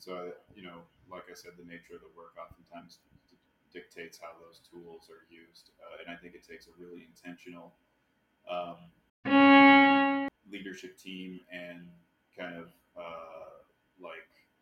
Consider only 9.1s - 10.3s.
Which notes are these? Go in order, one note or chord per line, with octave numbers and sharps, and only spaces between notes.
C#4